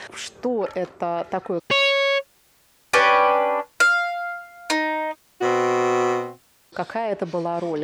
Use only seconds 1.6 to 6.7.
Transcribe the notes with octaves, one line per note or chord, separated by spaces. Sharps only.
C#5
C#4 D4 G4 B4
F5
D#4
B2 C4 F#4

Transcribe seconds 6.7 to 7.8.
Какая это была роль?